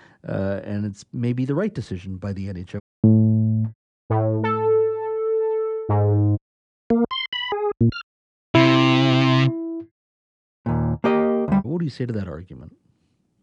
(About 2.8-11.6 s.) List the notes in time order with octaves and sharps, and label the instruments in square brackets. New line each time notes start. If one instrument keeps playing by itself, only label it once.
[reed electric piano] A2
[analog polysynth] A2
A4
G#2
[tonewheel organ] A#3
C6
B5
G#4
A#2
F6
[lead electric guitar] C3 [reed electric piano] E4
[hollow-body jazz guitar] D#2 A#2
A#3 G4 D#5
D2 G3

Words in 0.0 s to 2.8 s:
Uh, and it's maybe the right decision by the NHL.